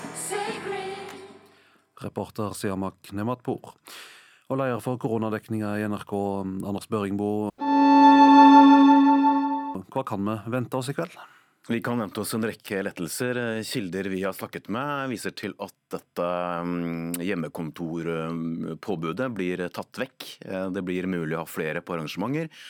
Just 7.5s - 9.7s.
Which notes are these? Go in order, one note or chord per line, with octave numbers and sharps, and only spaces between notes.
C#4 A5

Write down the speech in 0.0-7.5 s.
Reporter Siamak Nematpour. Og leder for koronadekninga i NRK, Anders Børingbo,